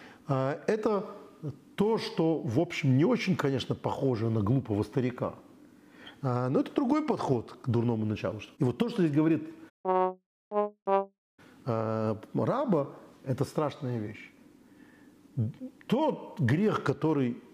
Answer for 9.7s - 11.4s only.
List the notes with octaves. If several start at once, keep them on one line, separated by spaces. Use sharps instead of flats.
F#3
G#3
G3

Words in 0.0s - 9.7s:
А, это то, что, в общем, не очень, конечно, похоже на глупого старика. А, но это другой подход к дурному началу. И вот то, что здесь говорит